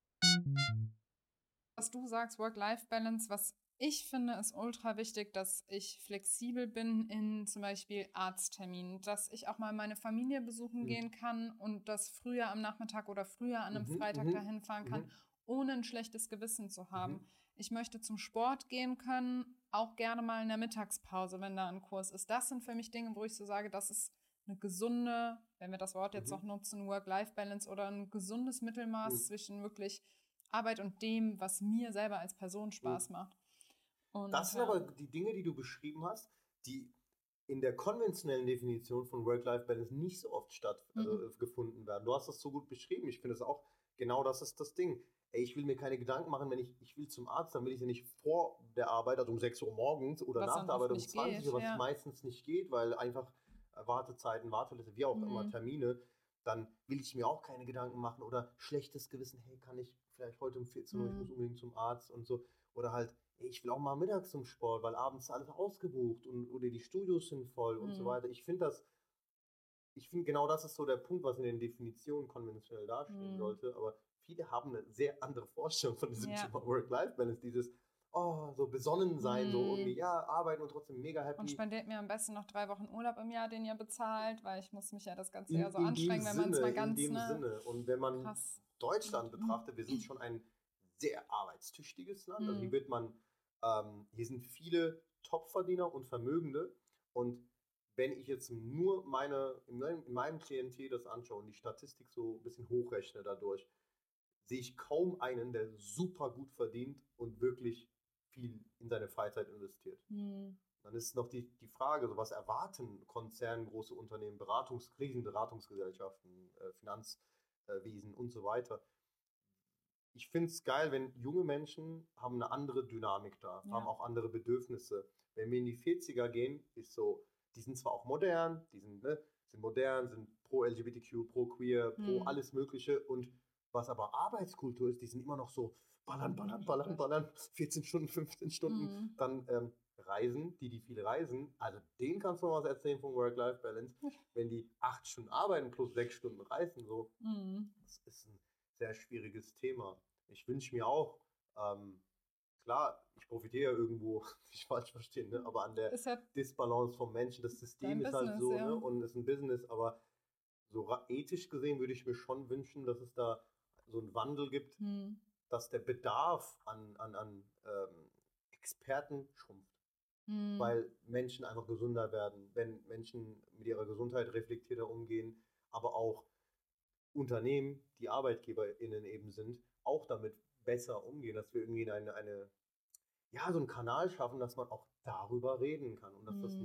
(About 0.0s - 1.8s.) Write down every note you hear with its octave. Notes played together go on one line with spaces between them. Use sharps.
F3 F#5
C#3
F5
A2